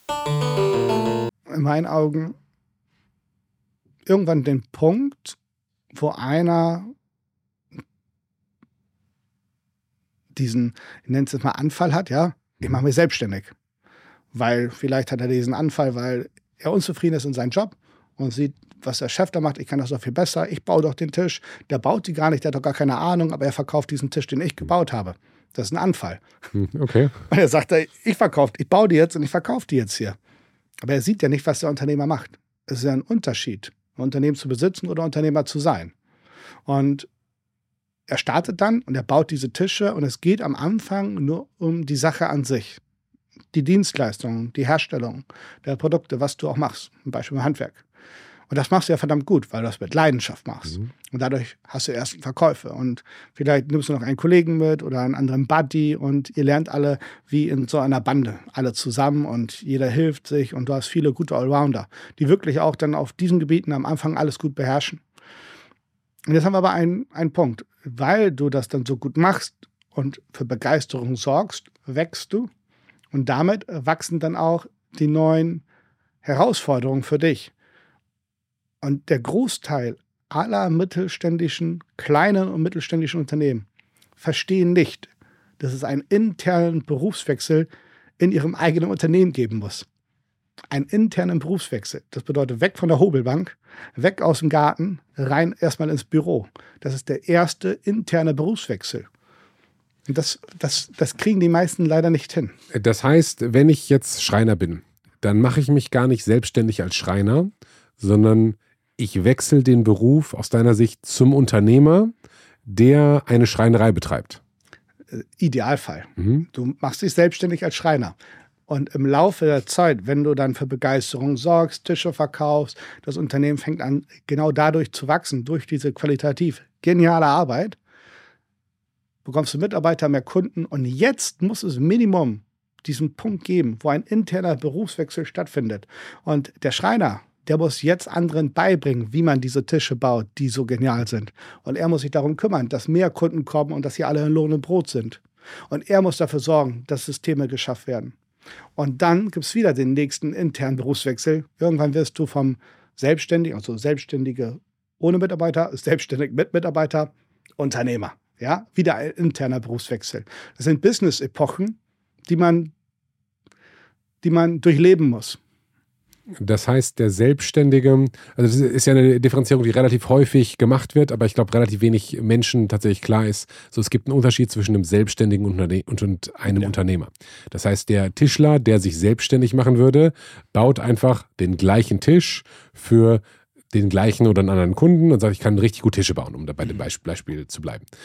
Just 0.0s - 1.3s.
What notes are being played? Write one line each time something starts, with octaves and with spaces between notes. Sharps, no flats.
D4
D3
B3
G3
A#2
A3
A#2